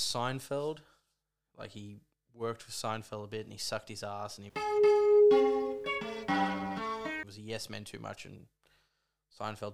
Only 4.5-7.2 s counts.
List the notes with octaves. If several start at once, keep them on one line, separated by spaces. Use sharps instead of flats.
G#4
G#4
C4
C#5
A3
F#2
A3
D#4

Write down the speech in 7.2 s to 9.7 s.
was a yes man too much and Seinfeld